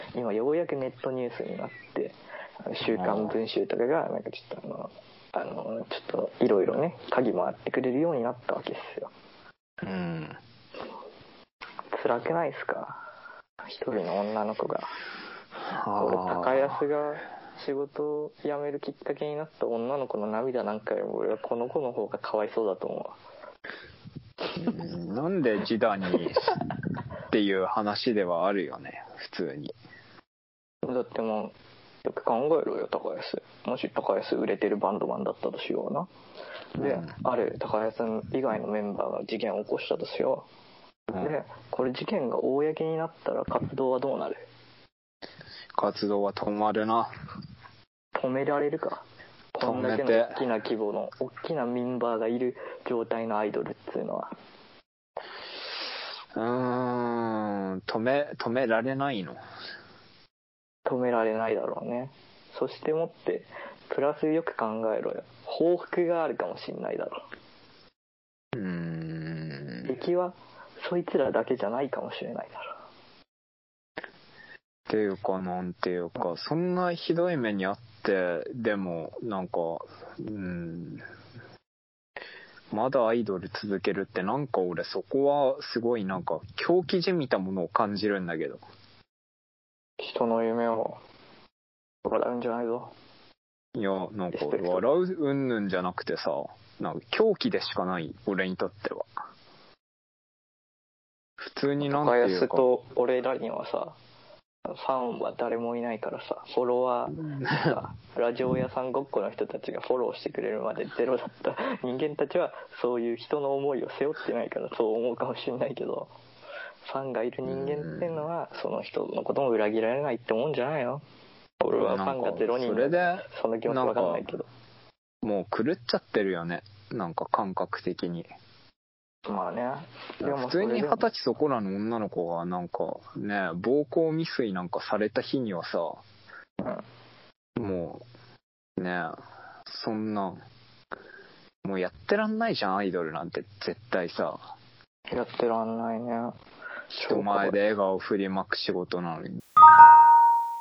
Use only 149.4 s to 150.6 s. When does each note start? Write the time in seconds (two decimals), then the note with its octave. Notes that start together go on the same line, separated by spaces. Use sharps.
149.57 D#6
149.62 A#5
149.68 G6
149.73 F#6
149.79 A#5